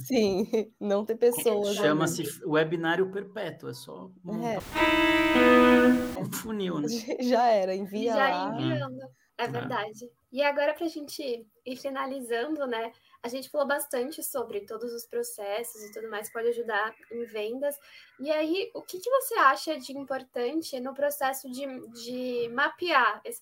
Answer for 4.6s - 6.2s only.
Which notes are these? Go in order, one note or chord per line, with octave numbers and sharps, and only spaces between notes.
D#4 E4
B3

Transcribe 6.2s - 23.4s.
um funil, né? Já era, envia Já lá. enviando, é, é verdade. E agora, para a gente E finalizando, né? A gente falou bastante sobre todos os processos e tudo mais que pode ajudar em vendas. E aí, o que, que você acha de importante no processo de, de mapear esse